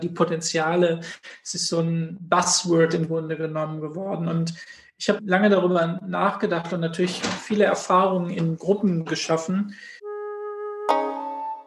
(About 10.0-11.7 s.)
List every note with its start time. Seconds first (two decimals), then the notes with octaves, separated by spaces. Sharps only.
10.02 G#4
10.89 C#4 D#4
11.15 A5